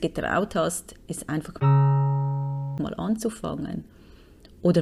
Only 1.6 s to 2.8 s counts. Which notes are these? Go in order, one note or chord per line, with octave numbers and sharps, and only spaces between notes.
C#3 A#5 E6